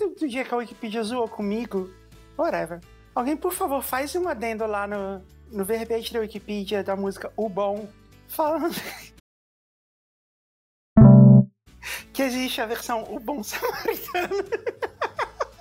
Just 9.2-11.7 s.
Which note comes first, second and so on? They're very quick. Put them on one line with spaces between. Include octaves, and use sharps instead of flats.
A3 C3 G3